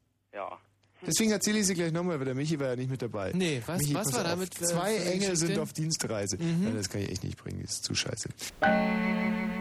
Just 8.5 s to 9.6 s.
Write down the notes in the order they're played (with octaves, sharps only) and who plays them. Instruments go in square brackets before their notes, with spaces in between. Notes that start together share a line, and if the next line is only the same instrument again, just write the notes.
[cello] F#3 A3 [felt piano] D#5 G5 F#6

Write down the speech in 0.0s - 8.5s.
Ja. Deswegen erzähle ich sie gleich nochmal, weil der Michi war ja nicht mit dabei. Nee, was- Michi, was war auf. damit für- Zwei Engel sind auf Dienstreise. Mhm. Nein, das kann ich echt nicht bringen, das ist zu scheiße.